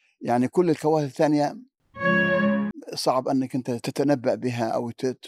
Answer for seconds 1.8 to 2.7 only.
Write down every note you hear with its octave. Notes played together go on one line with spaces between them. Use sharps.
C#3 F3 G#3 C#5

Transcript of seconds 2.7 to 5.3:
صعب أنك أنت تتنبأ بها أو